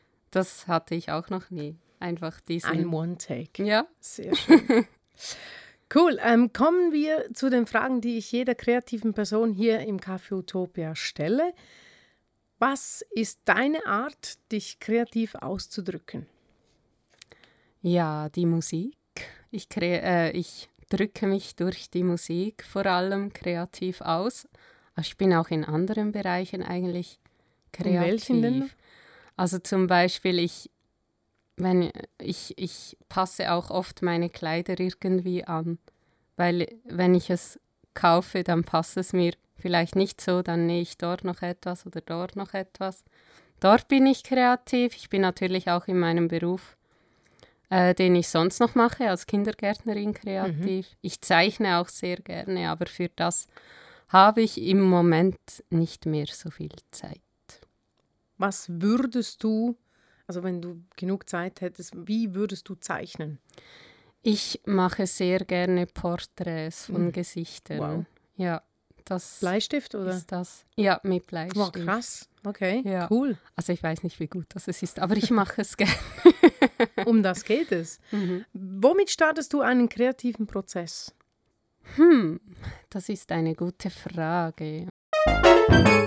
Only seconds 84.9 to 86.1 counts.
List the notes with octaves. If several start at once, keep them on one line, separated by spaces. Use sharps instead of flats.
D#5
G#1 F5
F4 F#4 G#4 C#5 E5 A#5
A4
D2 G2 B2 F#3 E4 G6
G#2 G#3 A4 C#5 C#7 D#7